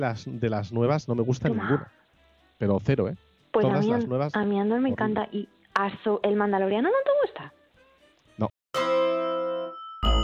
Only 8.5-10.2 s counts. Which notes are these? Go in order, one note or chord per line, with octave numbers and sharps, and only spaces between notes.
F3 C4 E4 E6
A1 D#6 F#7